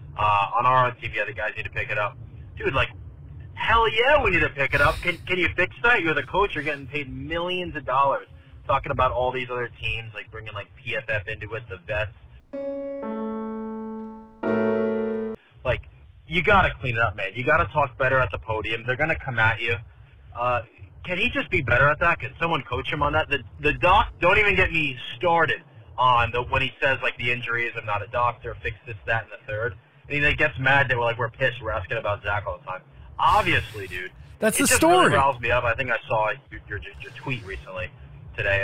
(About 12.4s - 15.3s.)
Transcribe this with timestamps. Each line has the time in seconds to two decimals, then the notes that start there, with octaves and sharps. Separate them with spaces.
12.53 C#4
13.02 A3
14.43 A2 A3 F#4 A#4 E5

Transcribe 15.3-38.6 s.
like you got to clean it up, man. You got to talk better at the podium. They're going to come at you. Uh, can he just be better at that? Can someone coach him on that? The the doc. Don't even get me started on the when he says like the injuries. I'm not a doctor. Fix this, that, and the third. And he like, gets mad that we're like we're pissed. We're asking about Zach all the time. Obviously, dude. That's it the just story. Really riles me up. I think I saw your, your your tweet recently today.